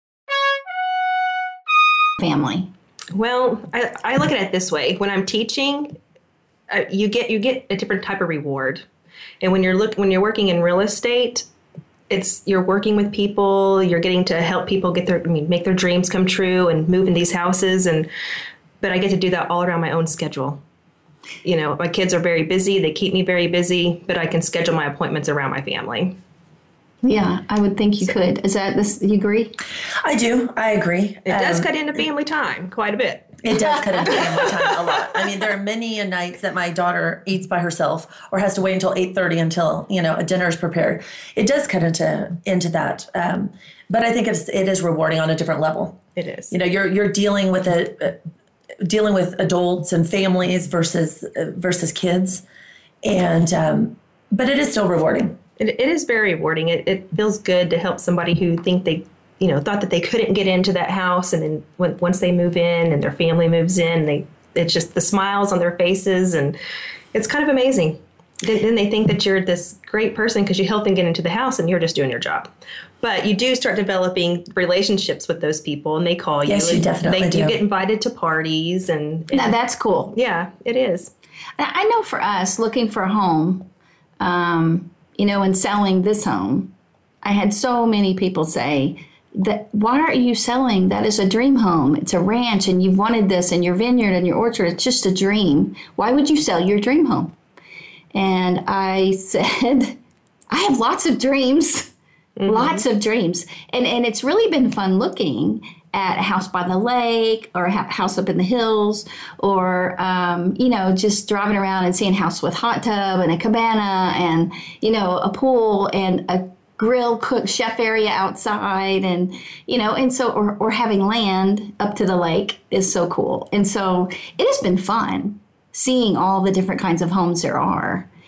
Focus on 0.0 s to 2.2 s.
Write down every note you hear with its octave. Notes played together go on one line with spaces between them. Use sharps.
C#5
F#5
D#6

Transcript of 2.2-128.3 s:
family? Well, I, I look at it this way: when I'm teaching, uh, you get you get a different type of reward, and when you're look when you're working in real estate, it's you're working with people, you're getting to help people get their I mean make their dreams come true and move in these houses, and but I get to do that all around my own schedule. You know, my kids are very busy; they keep me very busy, but I can schedule my appointments around my family. Yeah, I would think you could. Is that this? You agree? I do. I agree. It does Um, cut into family time quite a bit. It does cut into family time a lot. I mean, there are many a nights that my daughter eats by herself or has to wait until eight thirty until you know a dinner is prepared. It does cut into into that, um, but I think it's it is rewarding on a different level. It is. You know, you're you're dealing with a, uh, dealing with adults and families versus uh, versus kids, and um, but it is still rewarding. It, it is very rewarding. It, it feels good to help somebody who think they, you know, thought that they couldn't get into that house, and then when, once they move in and their family moves in, they it's just the smiles on their faces, and it's kind of amazing. Then, then they think that you're this great person because you help them get into the house, and you're just doing your job. But you do start developing relationships with those people, and they call you. Yes, you and definitely they, do. You get invited to parties, and, Now, that's cool. yeah, it is. I know for us, looking for a home, um, you know, in selling this home, I had so many people say that why are you selling? That is a dream home. It's a ranch, and you've wanted this, and your vineyard and your orchard. It's just a dream. Why would you sell your dream home? And I said, I have lots of dreams, mm-hmm. lots of dreams, and and it's really been fun looking at a house by the lake or a house up in the hills, or um, you know just driving around and seeing a house with hot tub and a cabana and you know a pool and a grill cook chef area outside and you know and so or, or having land up to the lake is so cool and so it has been fun seeing all the different kinds of homes there are.